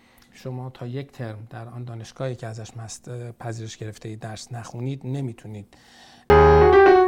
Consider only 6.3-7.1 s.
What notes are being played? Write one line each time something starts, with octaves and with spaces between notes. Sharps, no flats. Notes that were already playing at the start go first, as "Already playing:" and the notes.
Already playing: D#2 G#4
F#4
G4
F#4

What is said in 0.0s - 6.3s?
شما تا یک ترم در آن دانشگاهی که ازش مست پذیرش گرفته درس نخونید نمی‌تونید